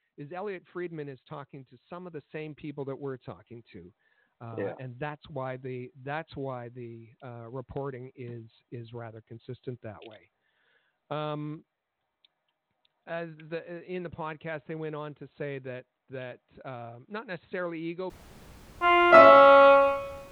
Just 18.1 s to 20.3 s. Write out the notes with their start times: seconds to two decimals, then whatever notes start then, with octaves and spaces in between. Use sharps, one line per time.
18.81 F4
19.12 C#4 E5 E6